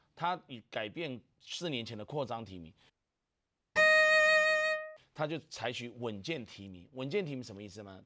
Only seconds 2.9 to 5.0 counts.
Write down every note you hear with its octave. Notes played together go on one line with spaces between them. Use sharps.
D#5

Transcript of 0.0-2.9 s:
他以改变四年前的扩张提名，